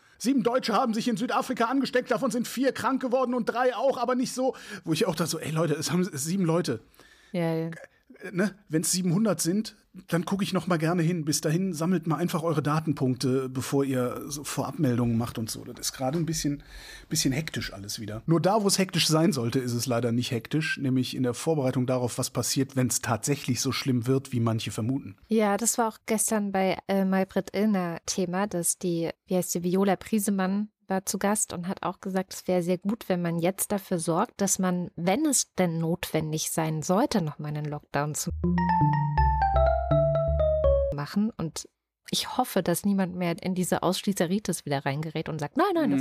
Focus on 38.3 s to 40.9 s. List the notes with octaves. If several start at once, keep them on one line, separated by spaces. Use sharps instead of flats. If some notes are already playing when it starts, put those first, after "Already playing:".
Already playing: D#2
F3
A#5
A5
D3
A#5
C2 A5
G5
C2 E5
F5
D3 E5
E5
D2
D#5
C2 C#5